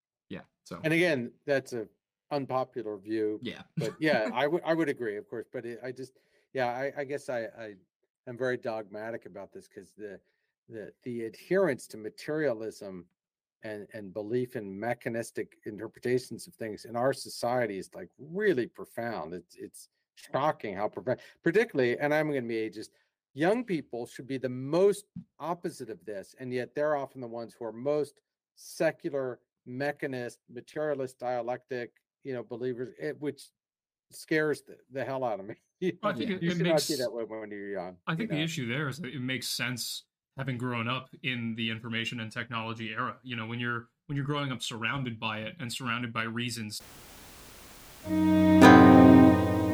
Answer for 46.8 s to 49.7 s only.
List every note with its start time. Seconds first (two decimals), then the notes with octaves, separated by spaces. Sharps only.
48.05 F#2 D#4
48.62 A2 C3 B3 C4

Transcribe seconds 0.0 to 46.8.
Yeah. So And again, that's a unpopular view, yeah. but yeah, I would I would agree, of course. But it, I just, yeah, I, I guess I I am very dogmatic about this because the the the adherence to materialism and and belief in mechanistic interpretations of things in our society is like really profound. It's it's shocking how profound, particularly, and I'm going to be ageist. Young people should be the most opposite of this, and yet they're often the ones who are most secular, mechanist, materialist, dialectic, you know, believers, eh, which scares the, the hell out of me. You, I think you it- should not makes- be that way when you're young. I you think the issue there is that it makes sense having grown up in the information and technology era. You know, when you're when you're growing up surrounded by it and surrounded by reasons